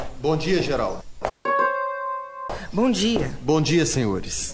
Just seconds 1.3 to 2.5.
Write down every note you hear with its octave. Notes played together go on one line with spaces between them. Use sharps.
C#5
C5